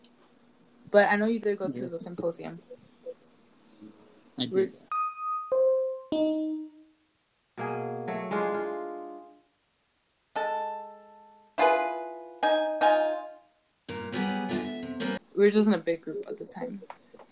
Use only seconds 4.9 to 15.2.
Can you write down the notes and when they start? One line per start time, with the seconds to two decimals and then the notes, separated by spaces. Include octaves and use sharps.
4.92 D#6
5.52 C5
6.12 D#4
7.58 B2 A#3 G#4
8.08 F#3 A3
8.30 E3 G#3 D4 F4
8.54 F4
10.35 G#3 A4
11.58 E4 F4 G#4 B4
12.43 D#4 G#5
12.81 D#4 F4 G#5
13.88 G2 A#2 A#4
14.12 F#3 G3 B3 G4 G#4 F#5
14.49 G#3 D4 E4 F4 A4 E5
14.60 E5
14.83 C3
15.00 G3 A#3 B3 C#4 C5 C#5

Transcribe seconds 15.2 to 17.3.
We're, were just in a big group at the time.